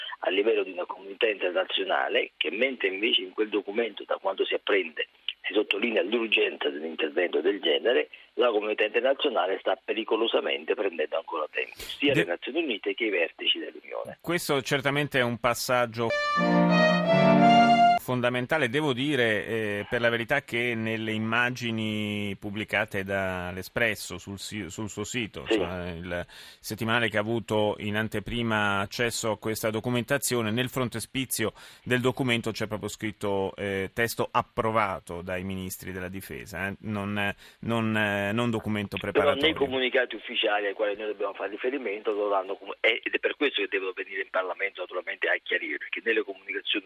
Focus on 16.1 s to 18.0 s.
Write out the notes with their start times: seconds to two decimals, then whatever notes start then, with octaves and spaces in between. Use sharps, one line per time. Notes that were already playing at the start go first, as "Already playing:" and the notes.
Already playing: D5
16.38 F3 A#3 D4
16.72 D#5
17.06 D3 F#3 A#3 D4 E5
17.40 F5